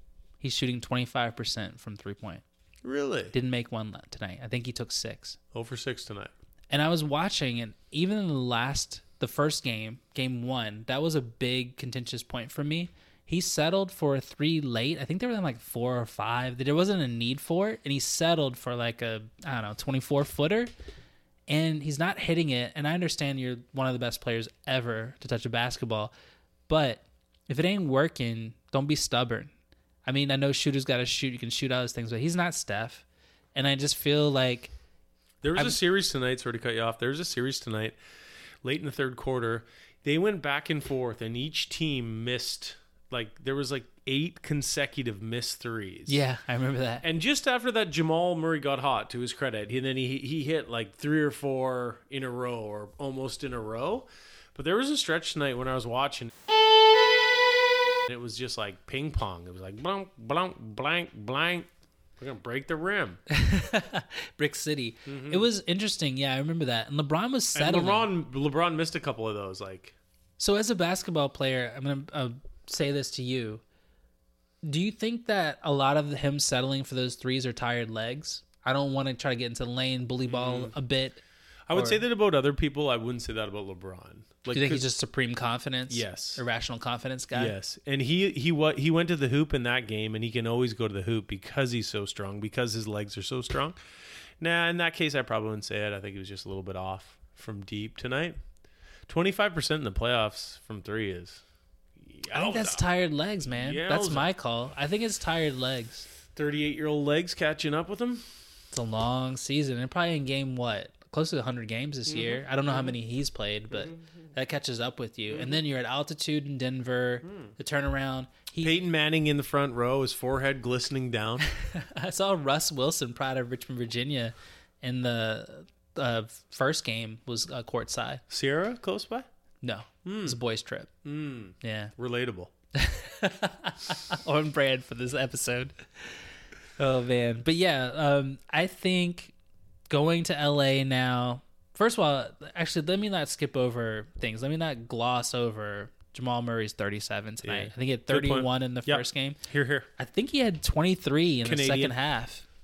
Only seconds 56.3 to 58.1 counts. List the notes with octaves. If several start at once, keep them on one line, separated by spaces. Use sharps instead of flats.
A4
B4